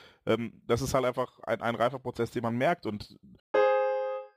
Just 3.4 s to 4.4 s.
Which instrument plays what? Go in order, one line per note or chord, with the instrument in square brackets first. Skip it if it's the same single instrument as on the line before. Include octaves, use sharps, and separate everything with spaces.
[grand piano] G#4 C5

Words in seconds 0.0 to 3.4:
ähm, das ist halt einfach ein, ein reifer Prozess, den man merkt und